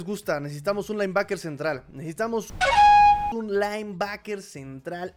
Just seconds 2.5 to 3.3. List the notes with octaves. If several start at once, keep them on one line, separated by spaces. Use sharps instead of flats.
F#5
C#5
A#5
G#5